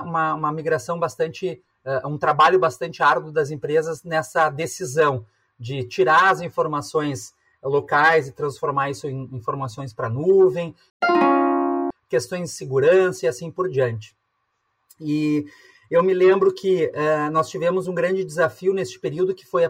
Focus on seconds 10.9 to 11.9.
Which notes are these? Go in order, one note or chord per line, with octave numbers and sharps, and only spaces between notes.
F5
F4
D#4
C#4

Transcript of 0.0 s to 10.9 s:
uma, uma migração bastante, uh, um trabalho bastante árduo das empresas nessa decisão de tirar as informações locais e transformar isso em informações para nuvem,